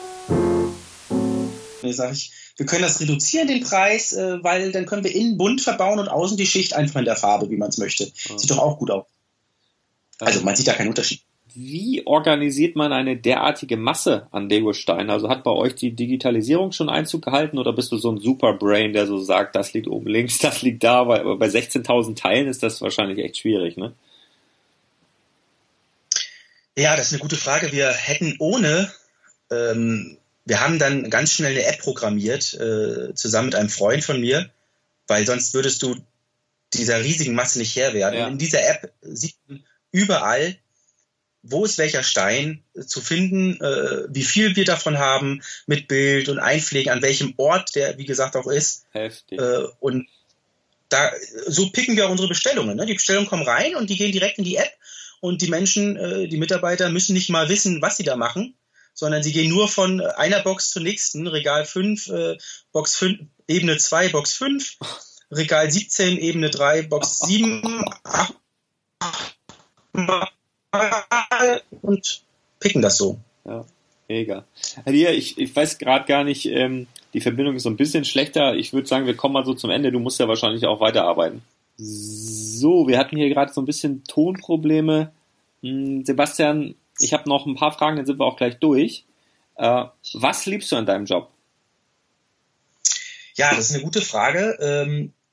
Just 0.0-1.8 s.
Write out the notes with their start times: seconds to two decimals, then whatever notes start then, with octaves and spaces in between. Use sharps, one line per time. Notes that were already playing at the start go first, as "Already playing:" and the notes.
Already playing: F#4
0.28 F2 C#3 F3 A3
1.10 A2 F#3 A3 C4 A4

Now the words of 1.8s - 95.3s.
Ich sage ich, wir können das reduzieren, den Preis, äh, weil dann können wir innen bunt verbauen und außen die Schicht einfach in der Farbe, wie man es möchte. Ah. Sieht doch auch gut aus. Also man sieht da keinen Unterschied wie organisiert man eine derartige Masse an Lego-Steinen? Also hat bei euch die Digitalisierung schon Einzug gehalten oder bist du so ein Superbrain, der so sagt, das liegt oben links, das liegt da, weil bei 16.000 Teilen ist das wahrscheinlich echt schwierig, ne? Ja, das ist eine gute Frage. Wir hätten ohne, ähm, wir haben dann ganz schnell eine App programmiert, äh, zusammen mit einem Freund von mir, weil sonst würdest du dieser riesigen Masse nicht Herr werden. Ja. In dieser App sieht man überall wo ist welcher Stein zu finden, äh, wie viel wir davon haben, mit Bild und Einpflegen, an welchem Ort der, wie gesagt, auch ist. Heftig. Äh, und da, so picken wir auch unsere Bestellungen. Ne? Die Bestellungen kommen rein und die gehen direkt in die App und die Menschen, äh, die Mitarbeiter müssen nicht mal wissen, was sie da machen, sondern sie gehen nur von einer Box zur nächsten, Regal 5, äh, Box 5, Ebene 2, Box 5, Regal 17, Ebene 3, Box 7, 8, und picken das so. Ja, mega. Hier, ich, ich weiß gerade gar nicht, ähm, die Verbindung ist so ein bisschen schlechter. Ich würde sagen, wir kommen mal so zum Ende. Du musst ja wahrscheinlich auch weiterarbeiten. So, wir hatten hier gerade so ein bisschen Tonprobleme. Hm, Sebastian, ich habe noch ein paar Fragen, dann sind wir auch gleich durch. Äh, was liebst du an deinem Job? Ja, das ist eine gute Frage. Ähm,